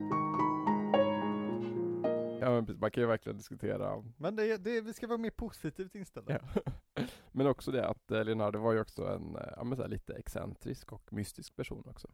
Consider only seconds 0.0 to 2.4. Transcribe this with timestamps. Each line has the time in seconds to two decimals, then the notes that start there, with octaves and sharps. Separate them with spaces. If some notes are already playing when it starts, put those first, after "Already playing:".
Already playing: G#2 D#3 A#5
0.11 D#3 C#6
0.34 C#6
0.39 D#3 B5
0.66 G#3 A#5
0.94 G#2 C#5
1.21 G#3
1.48 A#2
1.76 F3
2.04 A#3 D#5